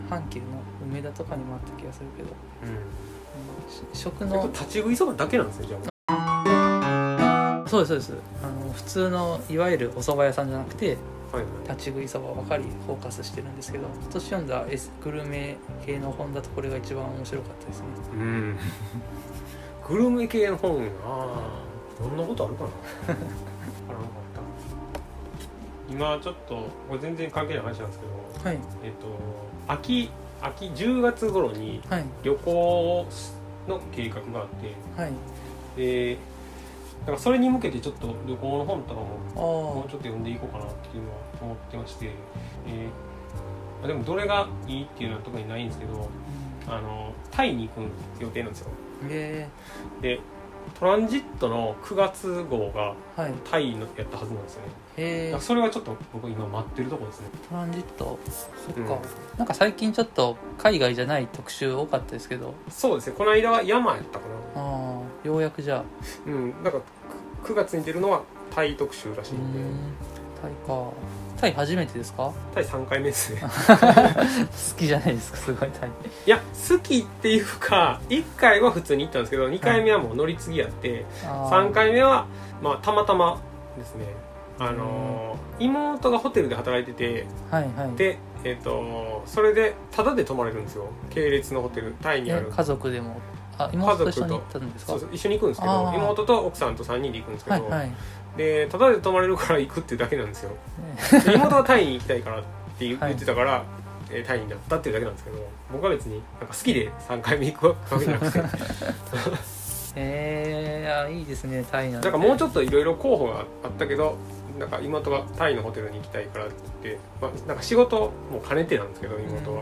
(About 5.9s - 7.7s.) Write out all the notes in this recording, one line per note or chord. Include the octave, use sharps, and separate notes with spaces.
E3 B5
C#6
G3 D4 C#6
D6
C#3
E3 B3 E4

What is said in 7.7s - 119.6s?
あそうですそうです。あの普通のいわゆるお蕎麦屋さんじゃなくてはいはい。立ち食いそばばかりフォーカスしてるんですけど今年読んだ S グルメ系の本だとこれが一番面白かったですね。うん。グルメ系の本なあどんなことあるかな今ちょっとこれ全然関係ない話なんですけどはい。えっと秋 秋10月頃にはい。旅行の計画があってはい。でだからそれに向けてちょっと旅行の本とかもあもうちょっと読んでいこうかなっていうのは思ってまして、えー、でもどれがいいっていうのは特にないんですけどあのタイに行く予定なんですよ。えで トランジットの9月号が タイのやったはずなんですよね。へえそれはちょっと僕今待ってるところですね。トランジット。そっか、うん。なんか最近ちょっと海外じゃない特集多かったですけど。そうですね。この間は山やったかな。ああようやくじゃあ。うん。だから く9月に出るのは タイ特集らしいうんで。ん。タイかタイ初めてですか？タイ3回目ですね。好きじゃないですかすごいタイ。いや好きっていうか1回は普通に行ったんですけど2回目はもう乗り継ぎやって、あー3回目は まあたまたまですね。あのー妹がホテルで働いててはいはい。でえっ、とそれでタダで泊まれるんですよ。系列のホテルタイにある。え家族でも？あ妹と一緒に行ったんですか？一緒に行くんですけど妹と奥さんと3人で行くんですけど、はいはい。でタダで泊まれるから行くっていうだけなんですよ。ね。で妹はタイに行きたいからって言ってたから、えータイになったっていうだけなんですけど 僕は別になんか好きで3回目行くわけじゃなくて。えー、あいいですねタイなんて。なんかもうちょっといろいろ候補があったけどなんか妹がタイのホテルに行きたいからって言って、まあ、なんか仕事も兼ねてなんですけど妹は。